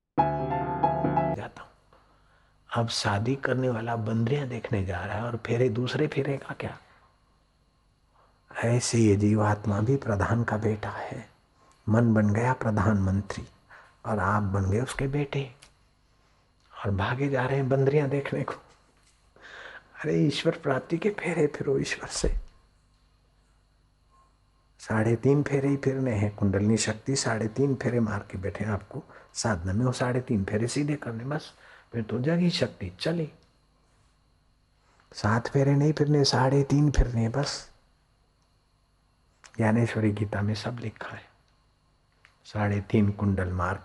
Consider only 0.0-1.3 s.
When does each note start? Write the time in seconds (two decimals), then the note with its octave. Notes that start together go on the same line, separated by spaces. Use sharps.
0.18 D2 E5 G#5
0.39 C3
0.50 F5 A5
0.61 F3
0.83 D2 E5 G#5
1.04 D2
1.16 E5 G#5